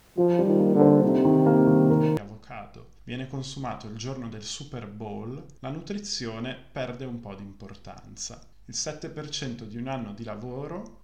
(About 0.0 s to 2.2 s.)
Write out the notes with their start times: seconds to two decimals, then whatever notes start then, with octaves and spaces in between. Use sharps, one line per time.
0.17 F3 F4
0.39 G3
0.46 D#3
0.59 A#3
0.75 D3
0.82 C5
1.04 C3 D#4
1.25 D#3
1.46 A#3
1.67 D#3
1.90 A#4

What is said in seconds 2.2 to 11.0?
avocado viene consumato il giorno del Super Bowl, la nutrizione perde un po' di importanza. Il 7% di un anno di lavoro